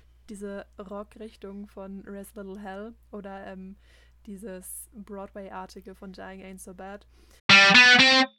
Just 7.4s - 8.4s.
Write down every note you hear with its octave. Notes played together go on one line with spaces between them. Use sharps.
G3
B3
C4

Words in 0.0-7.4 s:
diese Rock-Richtung von Rest Little Hell oder ähm, dieses Broadway-artige von Dying Ain't So Bad.